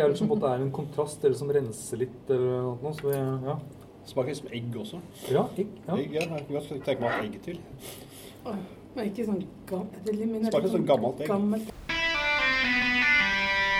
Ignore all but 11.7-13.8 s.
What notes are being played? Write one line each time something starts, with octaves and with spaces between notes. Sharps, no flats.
E4
D4
C4
B3
B3
D4
G3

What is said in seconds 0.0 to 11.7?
Eller som på en er en kontrast, eller som renser litt, eller noe. Så ja. Smaker som egg også. Ja, egg. Ja. Egg, ja, jeg kan godt tenke meg å ha egg til. Men ikke sånn gammelt Det Smaker som sånn gammelt egg. Gammelt